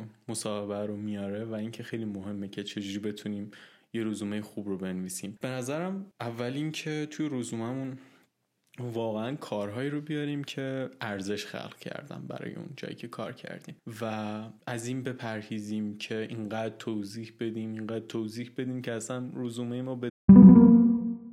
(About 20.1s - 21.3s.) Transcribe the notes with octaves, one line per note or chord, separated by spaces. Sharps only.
G3
B3
F#3
B3
A#3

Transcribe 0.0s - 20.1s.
مصاحبه رو میاره و اینکه خیلی مهمه که چجوری بتونیم یه رزومه خوب رو بنویسیم. به نظرم اول اینکه توی رزومهمون واقعا کارهایی رو بیاریم که ارزش خلق کردن برای اون جایی که کار کردیم. و از این بپرهیزیم که اینقدر توضیح بدیم اینقدر توضیح بدیم که اصلا رزومه ما به